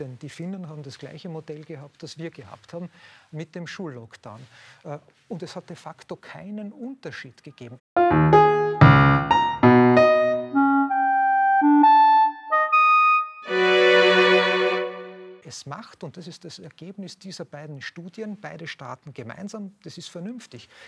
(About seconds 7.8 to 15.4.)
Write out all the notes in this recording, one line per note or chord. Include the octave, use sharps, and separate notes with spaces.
F4
D#2
G#4
C#2
A#5
B2
D#5
C#4
G5
D4
A5
D#5
D#6
F#3 F#4 B4 D5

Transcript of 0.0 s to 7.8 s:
Denn die Finnen haben das gleiche Modell gehabt, das wir gehabt haben, mit dem Schullockdown. Äh, Und es hat de facto keinen Unterschied gegeben.